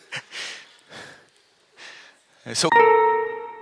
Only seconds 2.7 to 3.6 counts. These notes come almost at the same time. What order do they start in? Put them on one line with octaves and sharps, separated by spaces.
A#5 A#4 A4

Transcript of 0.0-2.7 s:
So